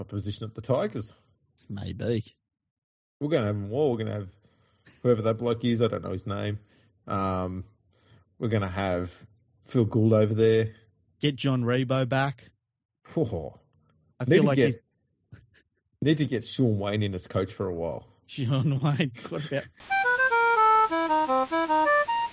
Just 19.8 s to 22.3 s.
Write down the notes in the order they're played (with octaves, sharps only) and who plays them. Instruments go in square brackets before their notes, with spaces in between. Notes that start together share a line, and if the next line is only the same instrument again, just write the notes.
[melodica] G5
B4
C5
A#4
A4
E4
D#4
C4
E4
D#4
D5
A#5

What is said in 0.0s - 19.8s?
position at the Tigers. Maybe. We're going to have him all. We're going to have whoever that bloke is. I don't know his name. Um, we're going to have Phil Gould over there. Get John Ribot back. Oh, I feel like get need to get Sean Wayne in as coach for a while. John Wayne. What about